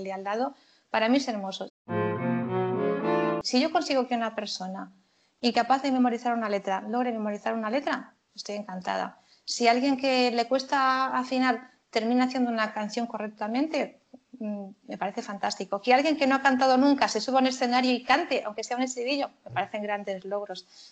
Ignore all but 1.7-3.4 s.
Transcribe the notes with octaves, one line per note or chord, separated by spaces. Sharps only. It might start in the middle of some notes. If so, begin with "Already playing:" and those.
A2 F3 G#3
C3 F3 A#3
B2 F#3 B3
F3 G#3 C#4
E3 A3 D4 F4